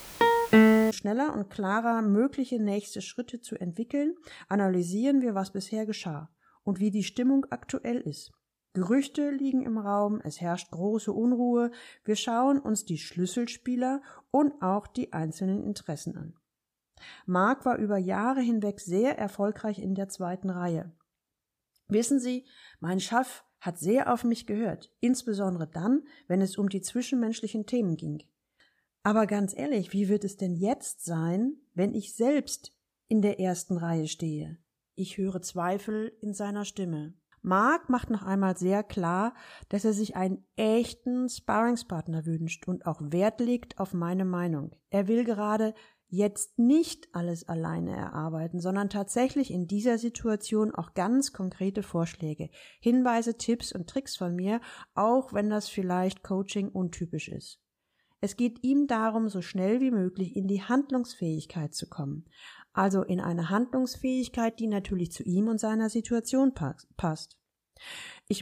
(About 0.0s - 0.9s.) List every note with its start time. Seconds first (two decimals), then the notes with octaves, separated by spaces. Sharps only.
0.21 A#4
0.53 A3